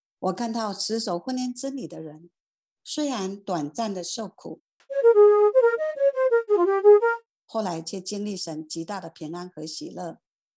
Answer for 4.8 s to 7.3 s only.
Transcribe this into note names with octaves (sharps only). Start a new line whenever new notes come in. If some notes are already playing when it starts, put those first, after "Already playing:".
C#5
A#4
G#4
C5
A#4
D#5
C#5
C5
A#4
G#4
F4
G4
G#4
A#4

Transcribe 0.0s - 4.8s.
我看到持守婚姻真理的人，虽然短暂的受苦，